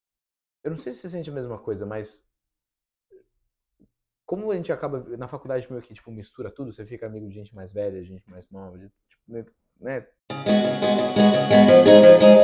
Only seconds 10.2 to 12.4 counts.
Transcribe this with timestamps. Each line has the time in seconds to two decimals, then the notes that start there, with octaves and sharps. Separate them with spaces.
10.30 C#3
10.46 G#3 B3 F#4
10.65 C#3
10.82 G#3 B3 F#4
10.98 C#3
11.16 G#3 B3 F#4
11.34 C#3
11.50 G#3 B3 F#4
11.68 F3
11.86 G#3 D#4 G#4
12.03 F3
12.20 G#3 D#4 G#4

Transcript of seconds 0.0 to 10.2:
eu não sei se você sente a mesma coisa, mas como a gente acaba na faculdade meio que tipo mistura tudo, você fica amigo de gente mais velha, gente mais nova, de, tipo, meio que, né,